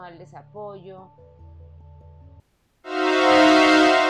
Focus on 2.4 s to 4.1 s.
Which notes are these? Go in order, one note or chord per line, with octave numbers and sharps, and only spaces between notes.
D#4 F#4 C5 E5 F5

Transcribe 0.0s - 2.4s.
darles apoyo,